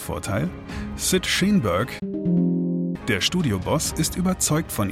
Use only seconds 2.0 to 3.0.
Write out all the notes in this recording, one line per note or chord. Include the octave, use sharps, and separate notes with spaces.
G3
D#4
F3
C4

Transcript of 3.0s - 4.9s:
der Studioboss, ist überzeugt von